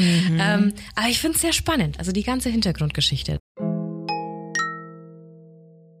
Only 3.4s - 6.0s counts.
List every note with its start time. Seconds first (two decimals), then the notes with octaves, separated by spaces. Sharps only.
3.57 E3 G#3 C5
4.09 A#4 G#5
4.55 E6 A#6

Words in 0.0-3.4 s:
Mhm. Ähm, aber ich finde es sehr spannend, also die ganze Hintergrundgeschichte.